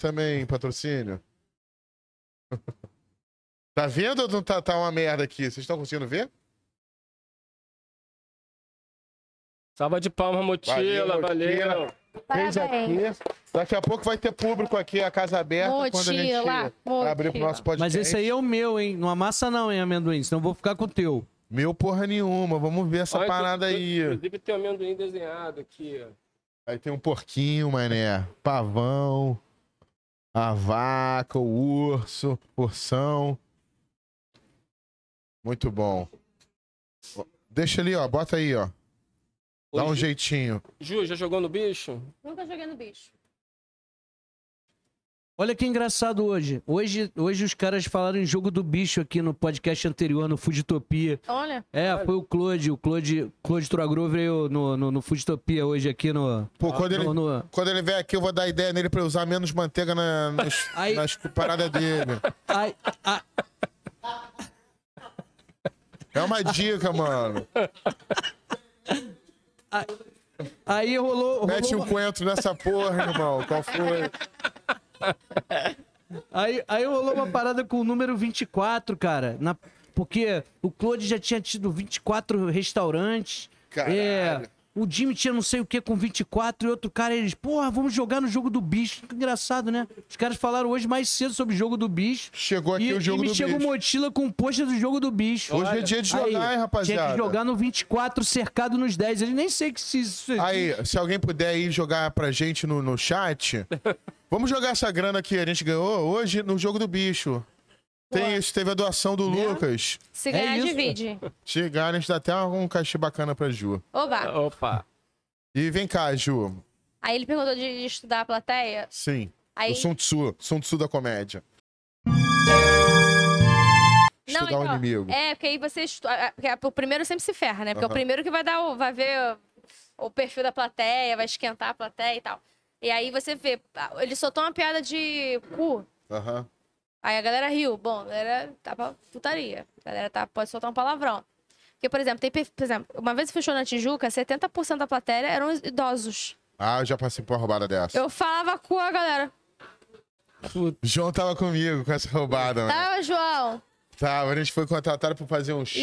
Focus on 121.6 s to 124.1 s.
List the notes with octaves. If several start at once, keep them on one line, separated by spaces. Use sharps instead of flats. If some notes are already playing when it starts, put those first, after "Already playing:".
C3 E3 A#3 D6 G#6
D2 G3 D#4 A#4
E3
G2 A#2 E3 A5 C6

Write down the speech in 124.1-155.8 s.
Não, Estudar o então, inimigo. É, porque aí você estuda. O primeiro sempre se ferra, né? Porque é Aham. o primeiro que vai dar o. vai ver o, o perfil da plateia, vai esquentar a plateia e tal. E aí você vê. Ele soltou uma piada de cu. Aham. Aí a galera riu. Bom, a galera tá pra putaria. A galera tá, pode soltar um palavrão. Porque, por exemplo, tem, por exemplo, uma vez fechou na Tijuca, 70% da plateia eram idosos. Ah, eu já passei por uma roubada dessa. Eu falava cu a galera. João tava comigo com essa roubada, mano. Tá, João? Tava, a gente foi contratado pra fazer um show.